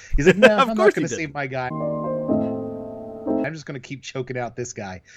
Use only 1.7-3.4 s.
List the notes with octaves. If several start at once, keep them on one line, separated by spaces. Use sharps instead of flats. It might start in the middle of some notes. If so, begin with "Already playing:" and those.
Already playing: D#3 A#3 D#4 C6
D5
C5
A2 A3 C4 D#5
A3 C4 D#4